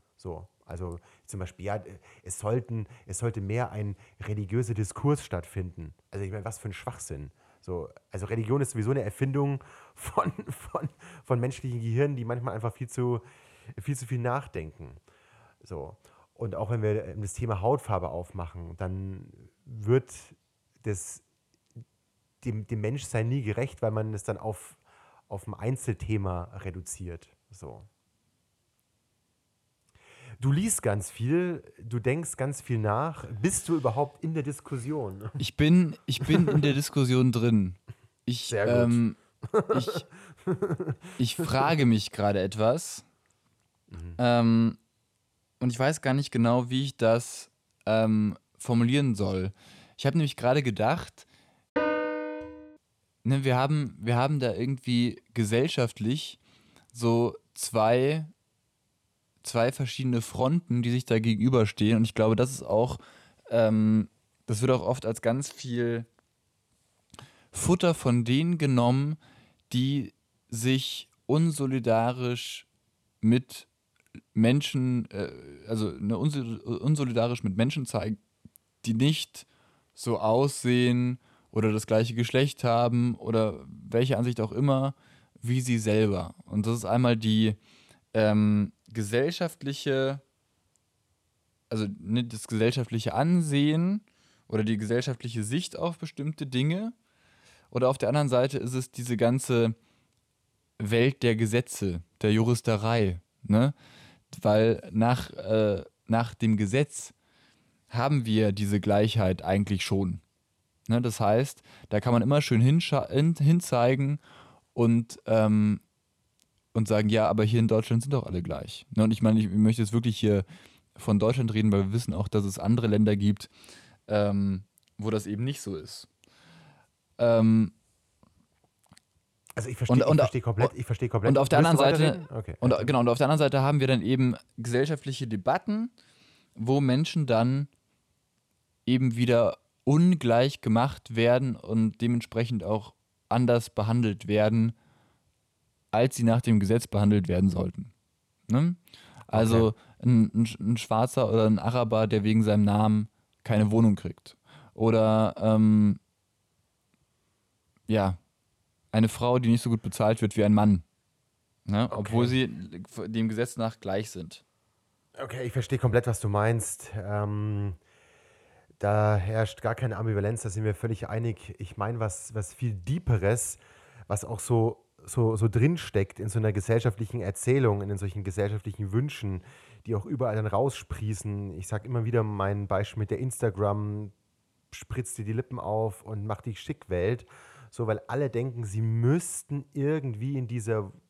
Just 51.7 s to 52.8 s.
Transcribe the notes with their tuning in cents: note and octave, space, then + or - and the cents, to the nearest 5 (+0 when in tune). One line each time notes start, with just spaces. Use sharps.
D#4 -30 B4 +0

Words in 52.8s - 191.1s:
ne, wir, haben, wir haben da irgendwie gesellschaftlich so zwei, zwei verschiedene Fronten, die sich da gegenüberstehen. Und ich glaube, das ist auch, ähm, das wird auch oft als ganz viel Futter von denen genommen, die sich unsolidarisch mit Menschen, äh, also ne, unsolidarisch mit Menschen zeigen, die nicht so aussehen oder das gleiche Geschlecht haben oder welche Ansicht auch immer wie sie selber. Und das ist einmal die ähm, gesellschaftliche, also ne, das gesellschaftliche Ansehen oder die gesellschaftliche Sicht auf bestimmte Dinge. Oder auf der anderen Seite ist es diese ganze Welt der Gesetze, der Juristerei. Ne? weil nach, äh, nach dem Gesetz haben wir diese Gleichheit eigentlich schon. Ne, das heißt, da kann man immer schön hinzeigen und, ähm, und sagen, ja, aber hier in Deutschland sind doch alle gleich. Ne, und ich meine, ich möchte jetzt wirklich hier von Deutschland reden, weil wir wissen auch, dass es andere Länder gibt, ähm, wo das eben nicht so ist. Ähm, also ich verstehe, und, versteh komplett, ich verstehe komplett. Und auf der anderen Seite, okay. und, genau, und auf der anderen Seite haben wir dann eben gesellschaftliche Debatten, wo Menschen dann eben wieder ungleich gemacht werden und dementsprechend auch anders behandelt werden, als sie nach dem Gesetz behandelt werden sollten. Ne? Also okay. ein, ein, Schwarzer oder ein Araber, der wegen seinem Namen keine Wohnung kriegt. Oder ähm, ja, eine Frau, die nicht so gut bezahlt wird wie ein Mann. Ne? Okay. Obwohl sie dem Gesetz nach gleich sind. Okay, ich verstehe komplett, was du meinst. Ähm, da herrscht gar keine Ambivalenz, da sind wir völlig einig. Ich meine, was, was viel Deeperes, was auch so, so, so drinsteckt in so einer gesellschaftlichen Erzählung, in solchen gesellschaftlichen Wünschen, die auch überall dann raussprießen. Ich sage immer wieder mein Beispiel mit der Instagram, spritzt dir die Lippen auf und macht dich schick Welt. So, weil alle denken, sie müssten irgendwie in dieser